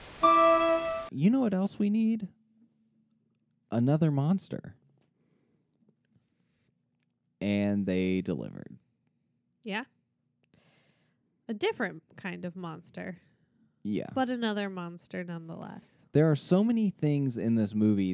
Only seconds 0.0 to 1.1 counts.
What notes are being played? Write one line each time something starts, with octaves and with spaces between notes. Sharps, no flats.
E4 E5 D6